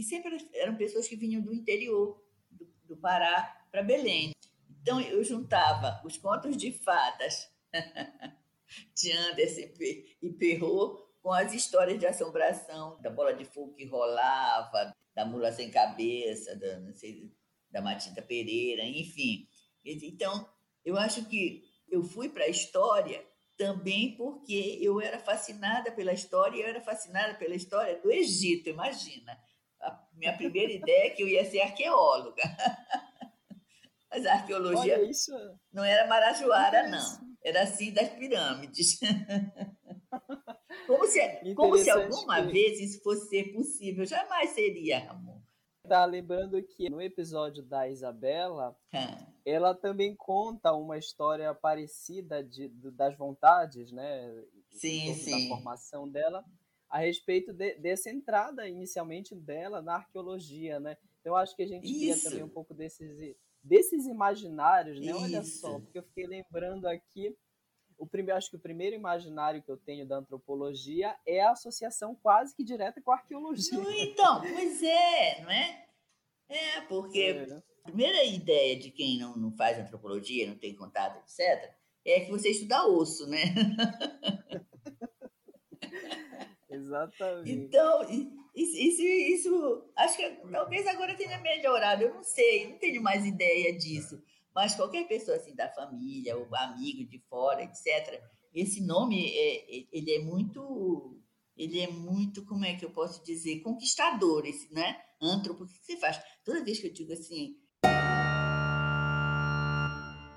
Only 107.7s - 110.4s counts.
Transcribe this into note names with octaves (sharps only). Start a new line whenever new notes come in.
D2 D#5 F#5 F6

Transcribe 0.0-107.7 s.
sempre eram pessoas que vinham do interior do, do Pará para Belém. Então, eu juntava os contos de fadas de Anderson e Perrault com as histórias de assombração, da bola de fogo que rolava, da mula sem cabeça, da, sei, da Pereira, enfim. Então, eu acho que eu fui para a história também porque eu era fascinada pela história, e eu era fascinada pela história do Egito, imagina. A minha primeira ideia é que eu ia ser arqueóloga. Mas a arqueologia não era marajoara, não. Era assim das pirâmides. Como se, como se alguma que... vez isso fosse ser possível. Jamais seria, Ramon. Tá lembrando que no episódio da Isabela, hum. ela também conta uma história parecida de, de das vontades, né? Sim, sim. Da formação dela, a respeito de, dessa entrada inicialmente dela na arqueologia, né? Então acho que a gente via também um pouco desses, desses imaginários, né? Isso. Olha só, porque eu fiquei lembrando aqui o primeiro, acho que o primeiro imaginário que eu tenho da antropologia é a associação quase que direta com a arqueologia. então, pois é, não é? É, porque é. a primeira ideia de quem não, não faz antropologia, não tem contato, etc., é que você estuda osso, né? Exatamente. Então, isso, isso, acho que talvez agora tenha melhorado, eu não sei, não tenho mais ideia disso mas qualquer pessoa assim da família ou amigo de fora, etc. Esse nome é, é, ele é muito ele é muito, como é que eu posso dizer, conquistador, esse, né? Antropo, o que você faz? Toda vez que eu digo assim,